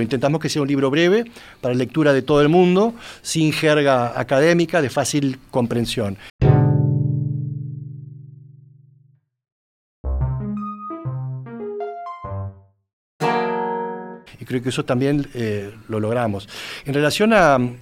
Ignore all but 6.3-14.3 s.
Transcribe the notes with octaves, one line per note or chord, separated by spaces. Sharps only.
G#2 B2 D3
C2
C3
G#3
D#6
E4
C3
A#3
G#4
F5
C6
G2
E2 F#3 A#3 A#4 D#5 A5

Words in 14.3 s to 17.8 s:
Y creo que eso también eh, lo logramos. En relación a,